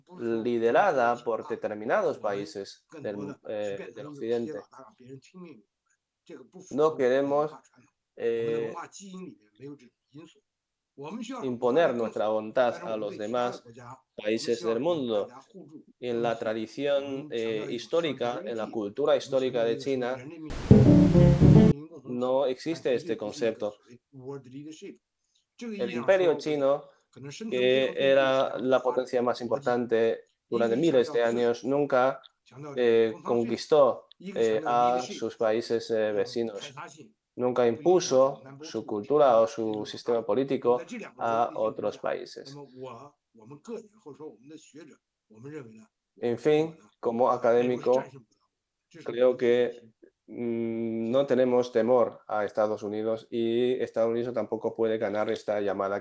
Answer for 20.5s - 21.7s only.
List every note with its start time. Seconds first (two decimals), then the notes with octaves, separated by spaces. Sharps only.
20.71 A2 C3 G#3 A#3
20.85 G#1 E3 F#3 D4
21.14 C#2 F3
21.41 D#2 A#2 D3 F#3
21.55 C2 D#3 F#3 A3